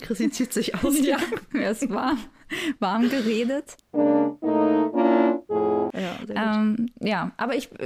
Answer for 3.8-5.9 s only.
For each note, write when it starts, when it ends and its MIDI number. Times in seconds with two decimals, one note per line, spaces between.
3.95 4.27 49
3.95 4.27 56
3.95 4.27 58
3.95 4.27 62
4.43 4.85 45
4.43 4.85 57
4.43 4.85 58
4.43 4.85 63
4.94 5.33 58
4.94 5.33 61
4.94 5.33 62
4.94 5.33 64
4.94 5.33 65
5.50 5.88 41
5.50 5.88 45
5.50 5.88 68